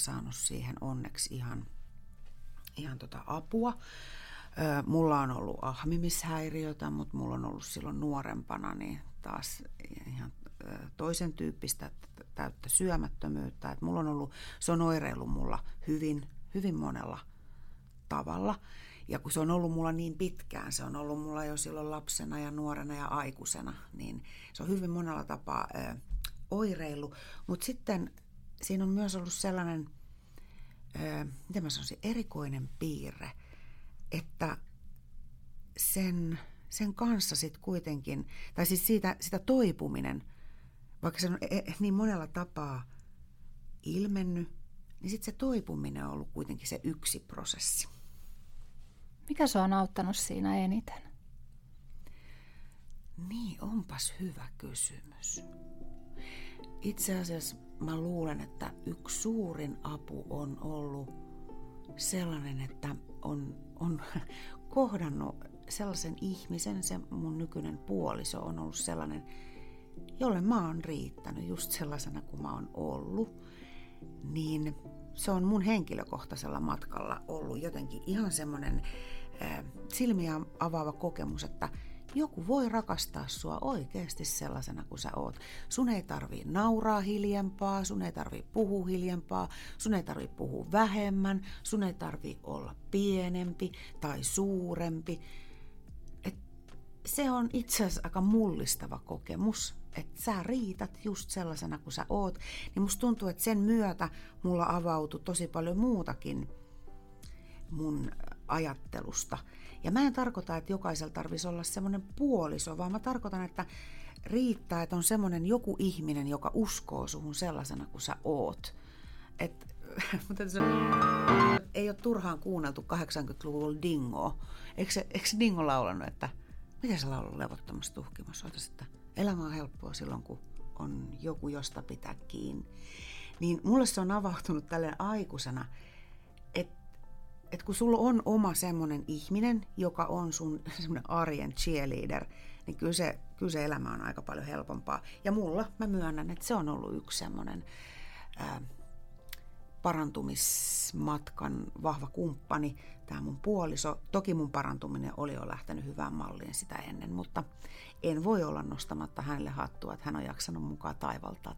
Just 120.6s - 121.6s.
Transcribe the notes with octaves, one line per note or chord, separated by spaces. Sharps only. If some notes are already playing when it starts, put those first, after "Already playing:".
Already playing: D#2 D#3 A3 D6
D6
D#6
C2 A#2 G3 D6
C6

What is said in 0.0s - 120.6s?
saanut siihen onneksi ihan, ihan tota apua. Ö, mulla on ollut ahmimishäiriötä, mutta mulla on ollut silloin nuorempana niin taas ihan toisen tyyppistä täyttä syömättömyyttä. Et mulla on ollut, se on oireillut mulla hyvin, hyvin monella tavalla. Ja kun se on ollut mulla niin pitkään, se on ollut mulla jo silloin lapsena ja nuorena ja aikuisena, niin se on hyvin monella tapaa ö, oireilu. Mutta sitten siinä on myös ollut sellainen, ö, miten mä sanoisin, erikoinen piirre, että sen, sen kanssa sitten kuitenkin, tai siis siitä, sitä toipuminen, vaikka se on e, e, niin monella tapaa ilmennyt, niin sitten se toipuminen on ollut kuitenkin se yksi prosessi. Mikä se on auttanut siinä eniten? Niin, onpas hyvä kysymys. Itse asiassa mä luulen, että yksi suurin apu on ollut sellainen, että on, on kohdannut sellaisen ihmisen, se mun nykyinen puoliso on ollut sellainen, jolle mä oon riittänyt just sellaisena kuin mä oon ollut, niin se on mun henkilökohtaisella matkalla ollut jotenkin ihan semmoinen äh, silmiä avaava kokemus, että joku voi rakastaa sua oikeasti sellaisena kuin sä oot. Sun ei tarvii nauraa hiljempaa, sun ei tarvii puhua hiljempaa, sun ei tarvii puhua vähemmän, sun ei tarvii olla pienempi tai suurempi. Et se on itse asiassa aika mullistava kokemus, että sä riität just sellaisena kuin sä oot. Niin musta tuntuu, että sen myötä mulla avautui tosi paljon muutakin mun ajattelusta. Ja mä en tarkoita, että jokaisella tarvitsisi olla semmoinen puoliso, vaan mä tarkoitan, että riittää, että on semmoinen joku ihminen, joka uskoo suhun sellaisena kuin sä oot. Et, mutta